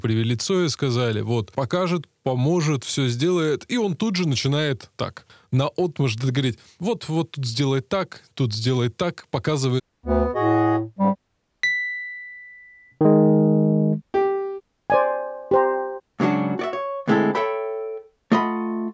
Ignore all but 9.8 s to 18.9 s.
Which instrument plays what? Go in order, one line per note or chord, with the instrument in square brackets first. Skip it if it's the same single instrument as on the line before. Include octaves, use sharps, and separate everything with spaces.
[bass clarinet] D2 [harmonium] B3
[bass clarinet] A2 [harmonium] F#4 G#4 D#5
[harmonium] G#2 C#3 [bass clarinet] G3
[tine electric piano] B6
D#3 G#3
[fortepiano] G4
[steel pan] C5 D5 G#5
G4 C5 A#5
[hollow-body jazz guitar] G#2 C#3 F#3 D4 F#4
F#4 D5 E5
C#5
D2 A2 G#3 C4 E4 A4
A4 C#5 E5 G5 B5
A3 F4 D#5 F#5 B5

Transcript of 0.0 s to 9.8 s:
привели и сказали, вот, покажет, поможет, все сделает, и он тут же начинает так, на отмышь говорить, вот, вот тут сделай так, тут сделай так, показывая